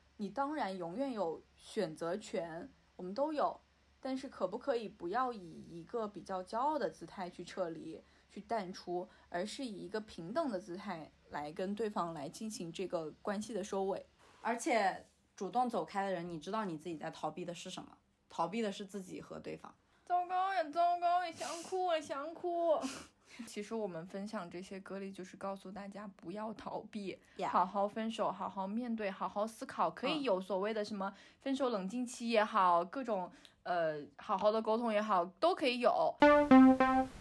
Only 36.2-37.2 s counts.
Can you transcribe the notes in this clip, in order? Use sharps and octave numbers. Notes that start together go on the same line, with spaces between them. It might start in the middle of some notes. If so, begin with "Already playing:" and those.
D4
C4
C4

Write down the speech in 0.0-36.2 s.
你当然永远有选择权，我们都有，但是可不可以不要以一个比较骄傲的姿态去撤离、去淡出，而是以一个平等的姿态来跟对方来进行这个关系的收尾。而且主动走开的人，你知道你自己在逃避的是什么？逃避的是自己和对方。糟糕呀，糟糕呀，想哭啊，想哭。其实我们分享这些歌例，就是告诉大家不要逃避 Yeah 好好分手，好好面对，好好思考。可以嗯有所谓的什么分手冷静期也好，各种呃好好的沟通也好，都可以有。